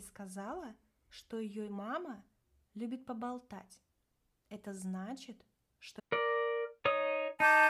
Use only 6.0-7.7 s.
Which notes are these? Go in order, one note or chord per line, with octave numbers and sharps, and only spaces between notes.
A#4 D5
D#4 C#5 D#6
D#4 A5 D6 G6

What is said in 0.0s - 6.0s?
сказала, что ее мама любит поболтать. Это значит, что